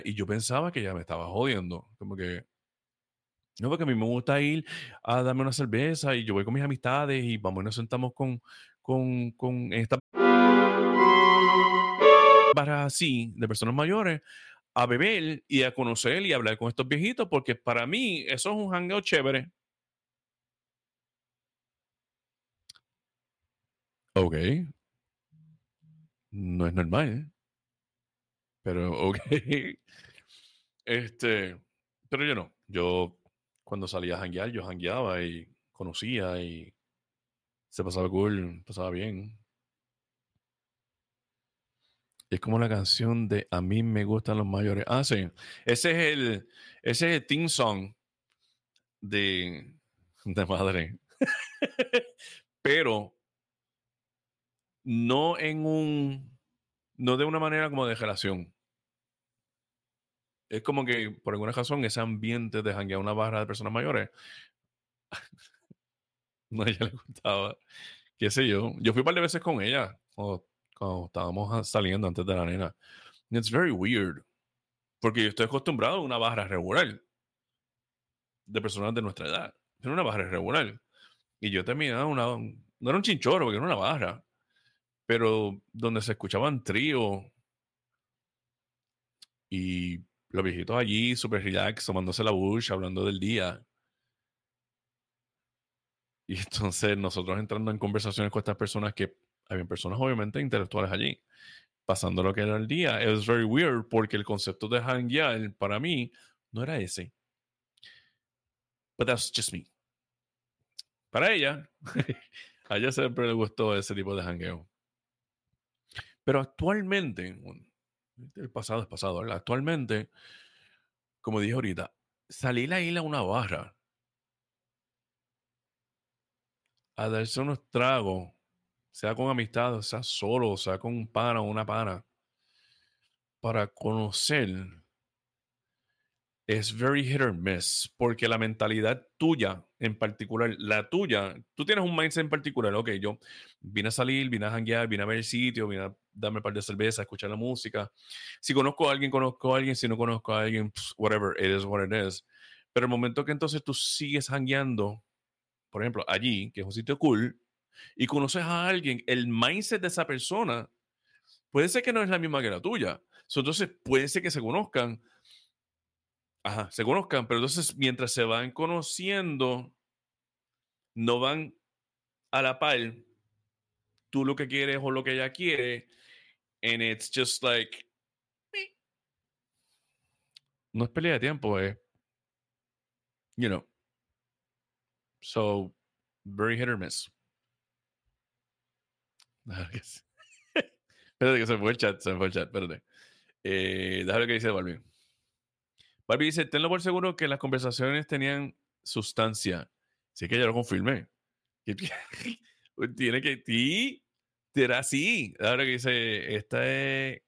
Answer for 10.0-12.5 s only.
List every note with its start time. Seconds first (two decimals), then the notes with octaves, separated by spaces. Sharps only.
10.15 G3 B3 F4 G4 G#4 B4
10.95 F#3 B5 C6
11.99 A4 C#5 D5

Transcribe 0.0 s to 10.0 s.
y yo pensaba que ella me estaba jodiendo, como que no, porque a mí me gusta ir a darme una cerveza y yo voy con mis amistades y vamos y nos sentamos con, con, con estas